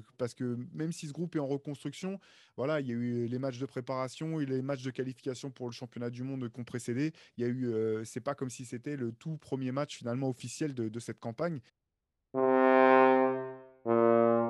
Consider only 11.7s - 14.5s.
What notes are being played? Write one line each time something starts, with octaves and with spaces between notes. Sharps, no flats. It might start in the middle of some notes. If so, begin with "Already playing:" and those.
C3
A#2